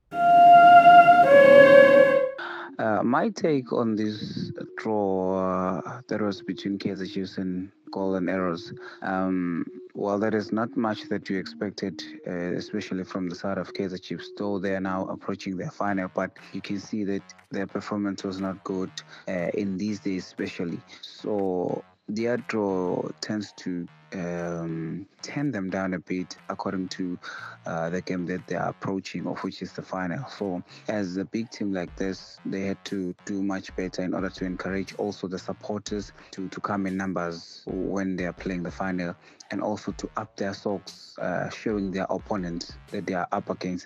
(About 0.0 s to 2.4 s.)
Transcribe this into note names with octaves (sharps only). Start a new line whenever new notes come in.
F5
C5 C#5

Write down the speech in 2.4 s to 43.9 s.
Uh, my take on this draw uh, that was between Kaizer Chiefs and Golden Arrows. Um, well, there is not much that you expected, uh, especially from the side of Kaizer Chiefs, though they are now approaching their final. But you can see that their performance was not good uh, in these days, especially. So their draw tends to um, turn them down a bit according to uh, the game that they are approaching, of which is the final. So, as a big team like this, they had to do much better in order to encourage also the supporters to, to come in numbers when they are playing the final and also to up their socks, uh, showing their opponents that they are up against